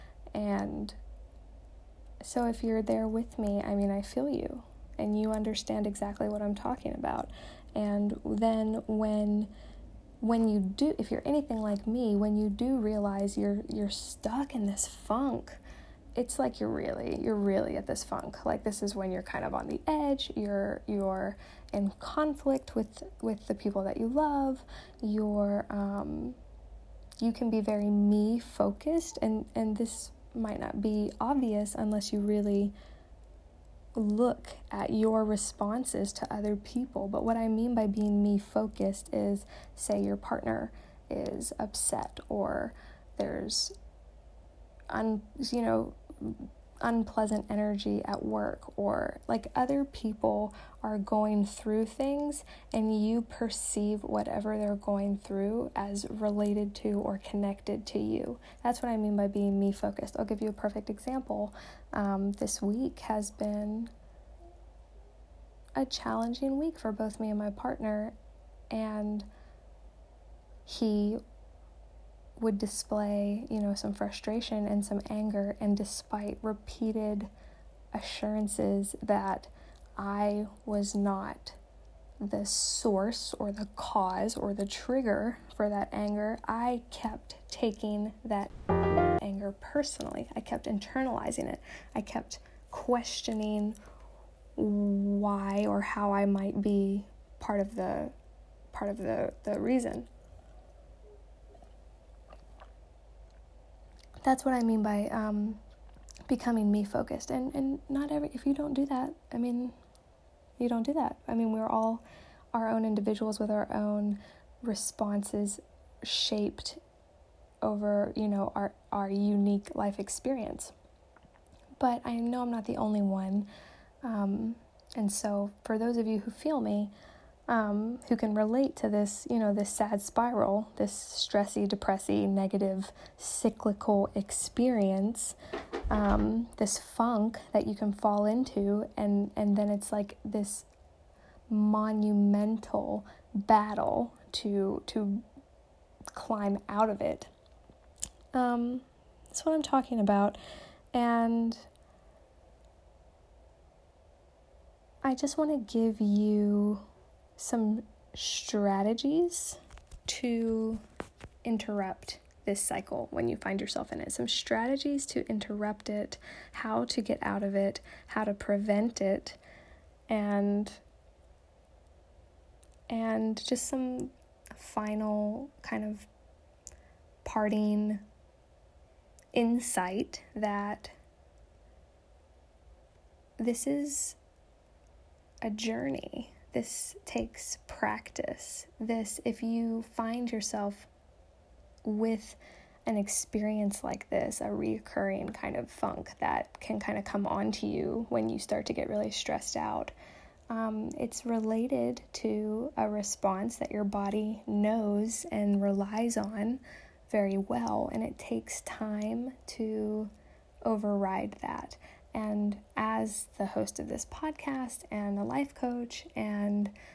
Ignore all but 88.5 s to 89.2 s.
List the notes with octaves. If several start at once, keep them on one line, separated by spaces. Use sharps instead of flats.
F2 G4
G4
D#3
F4